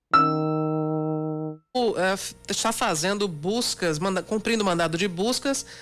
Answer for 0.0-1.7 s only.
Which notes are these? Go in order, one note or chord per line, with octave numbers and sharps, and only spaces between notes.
D#3 E6